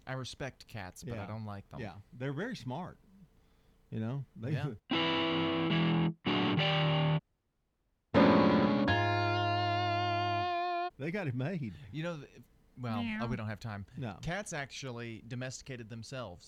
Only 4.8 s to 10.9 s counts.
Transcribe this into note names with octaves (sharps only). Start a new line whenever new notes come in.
C4 E4 B4
E3 G#3
A#2 F#3 A3 D4 F#4 G#4
D#3 G4 D5 G5
C2 F#2 A2 F3 G#3 B3 C#4 D4
G#2 F4 G#6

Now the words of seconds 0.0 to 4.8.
I respect cats, but I don't like them. Yeah, they're very smart. You know, they Yeah.